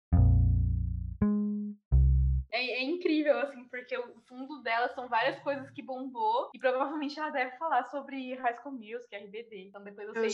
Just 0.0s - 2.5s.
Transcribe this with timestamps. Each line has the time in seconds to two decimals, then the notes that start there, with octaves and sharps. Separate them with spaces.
0.13 A#1 F2
1.22 G#3
1.92 C2